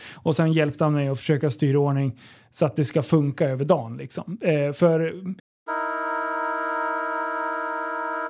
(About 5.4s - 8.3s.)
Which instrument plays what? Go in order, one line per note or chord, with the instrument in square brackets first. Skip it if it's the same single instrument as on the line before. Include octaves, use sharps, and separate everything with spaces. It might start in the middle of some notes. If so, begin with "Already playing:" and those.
[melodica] D#4 E4 A#4